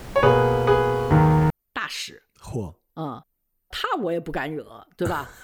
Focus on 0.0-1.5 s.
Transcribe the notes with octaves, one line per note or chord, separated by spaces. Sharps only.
C#5
B2 A#3 G#4 B4
G#4 B4
D#2 D#3 F#3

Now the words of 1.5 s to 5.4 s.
大使。嚯，嗯，他我也不敢惹，对吧？